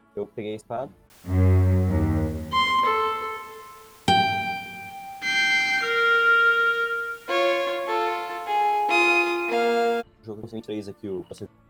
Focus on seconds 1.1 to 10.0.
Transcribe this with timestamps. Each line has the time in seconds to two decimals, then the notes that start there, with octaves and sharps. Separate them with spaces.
1.27 F#2
1.89 D#2
2.52 C6
2.86 A4
4.08 G5
5.23 G5 C7
5.83 A#4 F6
7.28 F4 C#5
7.87 F4 A4
8.46 G#4
8.88 F4 D#6
9.48 A#3 F5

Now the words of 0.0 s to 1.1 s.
Eu peguei a espada,